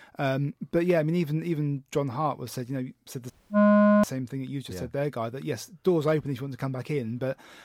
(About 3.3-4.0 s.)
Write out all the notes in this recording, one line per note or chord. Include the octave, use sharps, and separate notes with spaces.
G#3